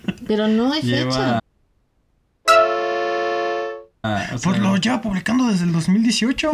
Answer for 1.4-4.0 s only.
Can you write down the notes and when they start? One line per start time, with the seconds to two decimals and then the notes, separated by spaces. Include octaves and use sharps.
2.48 F4 A4 C#5 E5 E6 F6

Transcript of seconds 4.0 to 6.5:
o sea, pues lo lleva publicando desde el 2018.